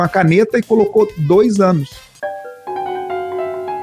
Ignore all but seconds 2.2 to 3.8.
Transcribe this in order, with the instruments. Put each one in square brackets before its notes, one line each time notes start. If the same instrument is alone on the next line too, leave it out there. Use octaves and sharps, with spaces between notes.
[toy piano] D5 [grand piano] G5
[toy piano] B4
[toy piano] F#4 [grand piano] G#5
[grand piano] G5
[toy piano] F#4 [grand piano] F#5
[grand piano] G5
[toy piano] F#4 [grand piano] F5
[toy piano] F#4
[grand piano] E5
[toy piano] F#4
[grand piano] G#5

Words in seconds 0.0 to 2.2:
a caneta e colocou dois anos.